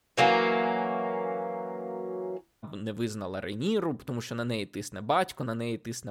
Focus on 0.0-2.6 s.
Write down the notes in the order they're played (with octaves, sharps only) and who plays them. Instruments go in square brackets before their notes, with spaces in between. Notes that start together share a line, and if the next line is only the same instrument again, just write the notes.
[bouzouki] E3 F#3 A#3 C#4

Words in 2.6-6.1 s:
б не визнала Рейніру, тому що на неї тисне батько, на неї тисне